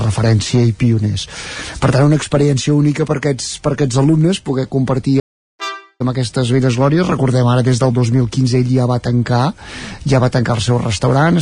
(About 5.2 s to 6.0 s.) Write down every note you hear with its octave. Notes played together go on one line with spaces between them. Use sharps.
E4 G4